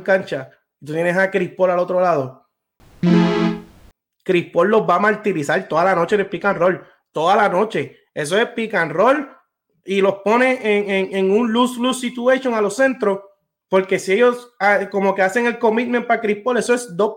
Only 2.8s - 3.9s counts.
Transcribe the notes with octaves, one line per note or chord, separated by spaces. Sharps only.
F3 A3 E4 G#4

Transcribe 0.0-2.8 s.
cancha, y tú tienes a Chris Paul al otro lado,